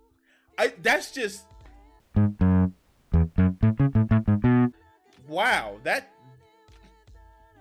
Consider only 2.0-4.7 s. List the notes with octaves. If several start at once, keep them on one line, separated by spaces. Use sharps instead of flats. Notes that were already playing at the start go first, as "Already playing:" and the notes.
G#2
F#2
E2
F#2
A2
C#3
A2
A2
G#2
B2